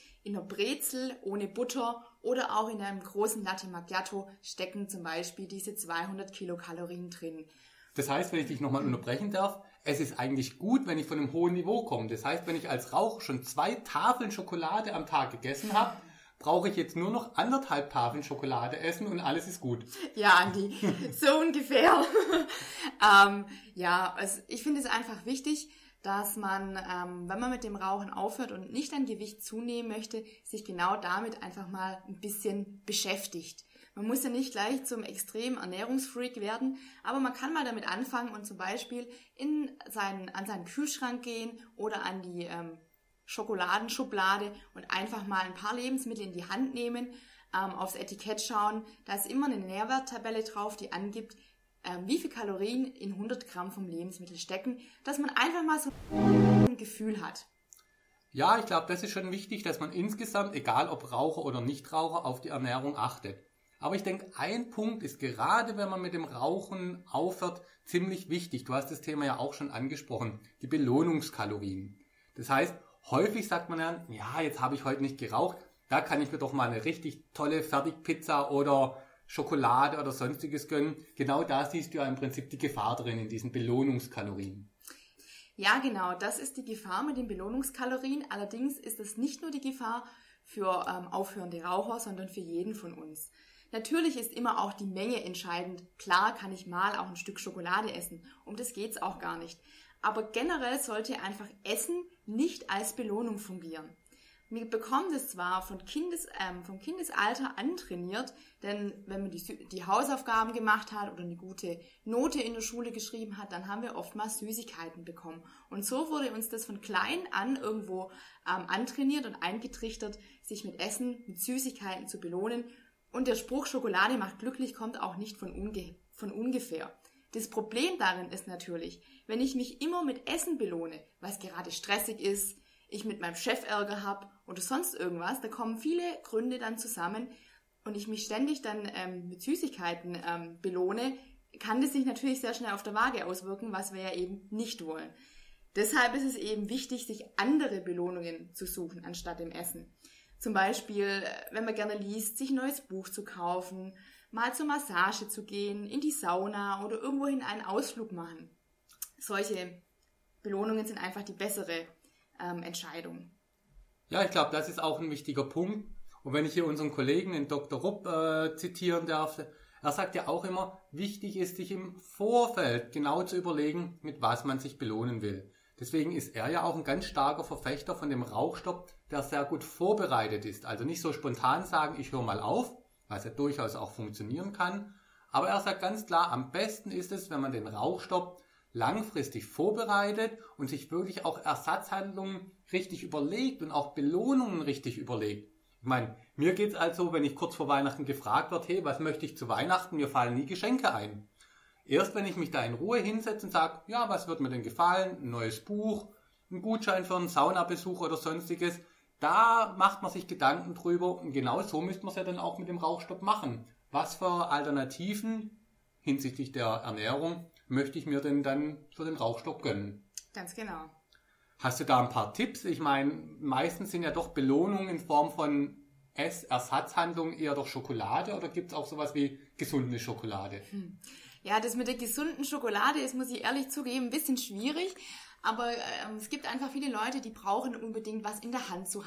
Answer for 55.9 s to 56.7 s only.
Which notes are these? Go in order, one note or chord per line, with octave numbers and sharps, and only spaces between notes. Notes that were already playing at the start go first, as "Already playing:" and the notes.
B2 G#3 B3 D#4 G4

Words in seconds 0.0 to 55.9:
in einer Brezel ohne Butter oder auch in einem großen Latte Macchiato stecken zum Beispiel diese 200 Kilokalorien drin. Das heißt, wenn ich dich nochmal unterbrechen darf, es ist eigentlich gut, wenn ich von einem hohen Niveau komme. Das heißt, wenn ich als Raucher schon zwei Tafeln Schokolade am Tag gegessen habe, brauche ich jetzt nur noch anderthalb Tafeln Schokolade essen und alles ist gut. Ja, Andi, so ungefähr. ähm, ja, also ich finde es einfach wichtig, dass man, ähm, wenn man mit dem Rauchen aufhört und nicht an Gewicht zunehmen möchte, sich genau damit einfach mal ein bisschen beschäftigt. Man muss ja nicht gleich zum extremen Ernährungsfreak werden, aber man kann mal damit anfangen und zum Beispiel in seinen, an seinen Kühlschrank gehen oder an die ähm, Schokoladenschublade und einfach mal ein paar Lebensmittel in die Hand nehmen, ähm, aufs Etikett schauen. Da ist immer eine Nährwerttabelle drauf, die angibt, ähm, wie viel Kalorien in 100 Gramm vom Lebensmittel stecken, dass man einfach mal so